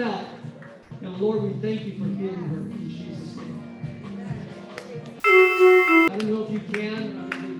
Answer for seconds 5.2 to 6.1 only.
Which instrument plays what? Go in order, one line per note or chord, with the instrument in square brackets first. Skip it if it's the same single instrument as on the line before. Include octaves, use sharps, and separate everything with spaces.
[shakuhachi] G#4 [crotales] E6 C7 E7
[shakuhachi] F#4
F#4
[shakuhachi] E4 [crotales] E6 C7 E7